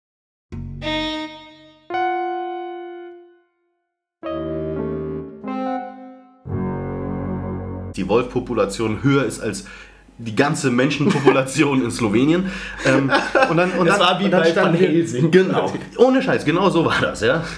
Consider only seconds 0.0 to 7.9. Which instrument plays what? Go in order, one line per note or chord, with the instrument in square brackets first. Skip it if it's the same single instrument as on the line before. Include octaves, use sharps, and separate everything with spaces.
[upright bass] F#1
[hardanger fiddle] D#4
[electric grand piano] F4 F#5
[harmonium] D#2 [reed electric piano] E4 C#5 D#5
[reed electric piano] A3 C#4
[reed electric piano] G#3 C5 [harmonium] C4
[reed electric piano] F#5
[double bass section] F#1 F#2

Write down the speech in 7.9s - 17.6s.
die Wolfpopulation höher ist als die ganze Menschenpopulation in Slowenien. Ähm, und dann, und Es dann, war wie bei Van Helsing. Genau, ohne Scheiß, genau so war das, ja.